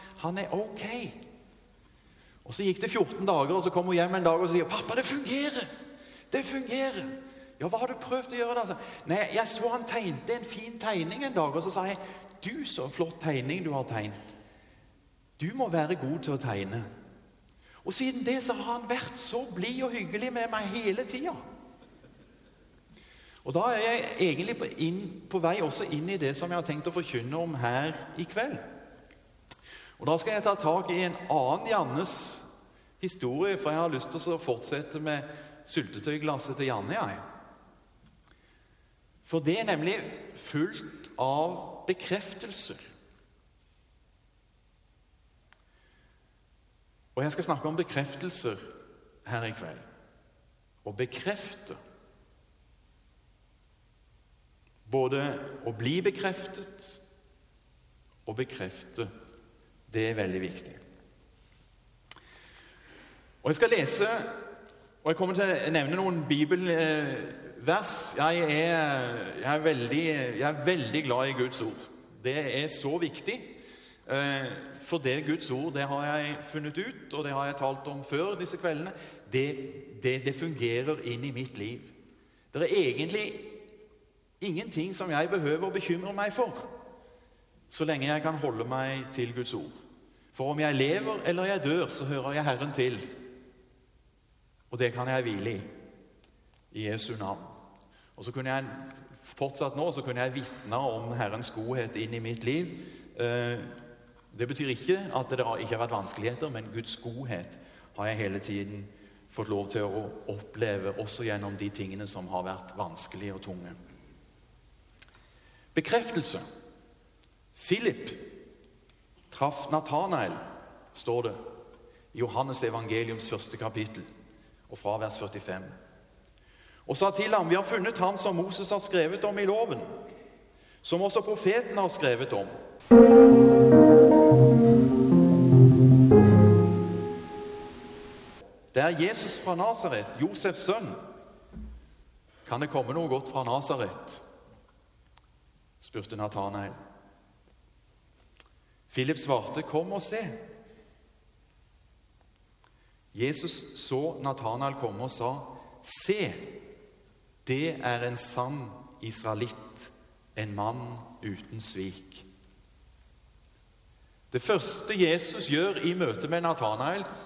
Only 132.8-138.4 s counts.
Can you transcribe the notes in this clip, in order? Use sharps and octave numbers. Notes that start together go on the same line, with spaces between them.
A#3 C4
C4
C3
C3
A#3 D#4
C4
D#4
C3
A#3
C3
C3
F3
C3
C3
C3
C3
G#2 G#4
F3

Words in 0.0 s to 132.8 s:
han, er ok. Og Så gikk det 14 dager, og så kom hun hjem en dag og sier 'Pappa, det fungerer! Det fungerer!' Ja, hva har du prøvd å gjøre? da? Nei, Jeg så han tegnte en fin tegning en dag, og så sa jeg du, så flott tegning du har tegnet. Du må være god til å tegne. Og siden det så har han vært så blid og hyggelig med meg hele tida. Og da er jeg egentlig på, inn, på, vei også inn i det som jeg har tenkt å forkynne om her i kveld. Og Da skal jeg ta tak i en annen Jannes historie, for jeg har lyst til å fortsette med syltetøyglasset til Janne. jeg. For det er nemlig fullt av bekreftelser. Og jeg skal snakke om bekreftelser her i kveld. Å bekrefte. Både å bli bekreftet og bekrefte. Det er veldig viktig. Og Jeg skal lese, og jeg kommer til å nevne noen bibelvers. Jeg er, jeg er, veldig, jeg er veldig glad i Guds ord. Det er så viktig. Eh, for det Guds ord, det har jeg funnet ut, og det har jeg talt om før disse kveldene, det, det, det fungerer inn i mitt liv. Det er egentlig ingenting som jeg behøver å bekymre meg for, så lenge jeg kan holde meg til Guds ord. For om jeg lever eller jeg dør, så hører jeg Herren til. Og det kan jeg hvile i. I Jesu navn. Og så kunne jeg fortsatt nå så kunne jeg vitne om Herrens godhet inn i mitt liv. Eh, det betyr ikke at det ikke har vært vanskeligheter, men Guds godhet har jeg hele tiden fått lov til å oppleve også gjennom de tingene som har vært vanskelige og tunge. Bekreftelse. Philip traff Natanael, står det i Johannes evangeliums første kapittel, og fra vers 45. Og sa til ham, vi har funnet ham som Moses har skrevet om i loven, som også profeten har skrevet om.